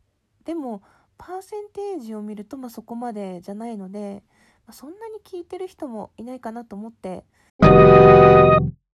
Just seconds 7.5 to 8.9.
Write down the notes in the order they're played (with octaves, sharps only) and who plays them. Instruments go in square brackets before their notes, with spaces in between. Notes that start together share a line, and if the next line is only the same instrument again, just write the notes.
[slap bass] F1 D#3 G3 [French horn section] B3 F#4 G4 [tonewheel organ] D#5